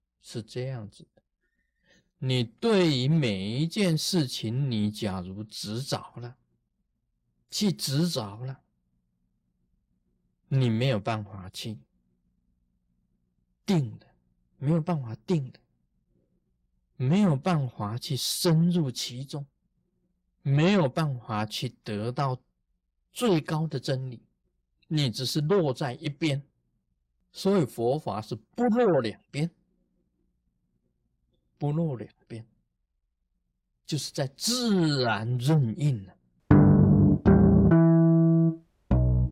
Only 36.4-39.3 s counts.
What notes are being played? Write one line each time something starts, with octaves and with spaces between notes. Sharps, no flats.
G#1 D2 G2 D3
A1 D#2 G3
E3
B1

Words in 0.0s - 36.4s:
是这样子的。你对于每一件事情，你假如执着了，去执着了，你没有办法去定的，没有办法定的，没有办法去深入其中，没有办法去得到最高的真理，你只是落在一边，所以佛法是不落两边。不落两边，就是在自然任应了，